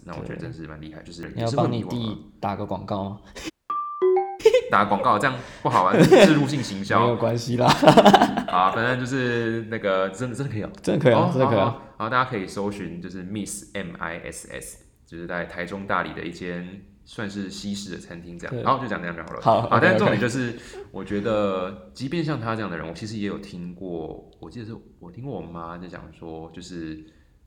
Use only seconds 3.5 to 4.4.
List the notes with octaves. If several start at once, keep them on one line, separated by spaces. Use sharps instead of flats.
D6
F#4
G5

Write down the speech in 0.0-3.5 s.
那我觉得真是蛮厉害，就是你要帮你弟打个广告吗？